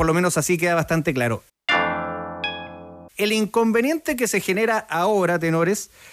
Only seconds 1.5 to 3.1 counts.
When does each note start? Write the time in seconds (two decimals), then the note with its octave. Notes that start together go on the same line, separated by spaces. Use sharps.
1.69 F2 E3 A3 D4 F5
2.44 G#5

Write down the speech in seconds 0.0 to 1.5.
por lo menos así queda bastante claro.